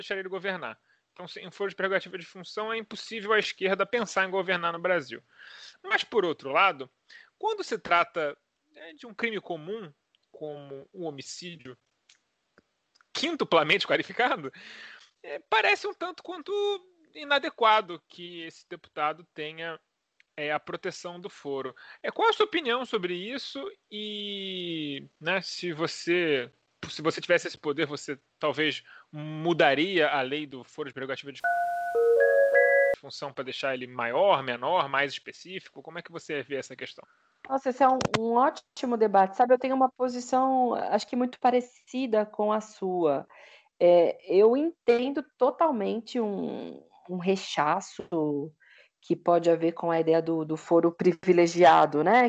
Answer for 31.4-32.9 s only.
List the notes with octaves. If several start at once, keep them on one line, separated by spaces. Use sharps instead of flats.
F5 F#6
A#4
C#5 E5 G#6
B4 C#5 F5 G#6 B6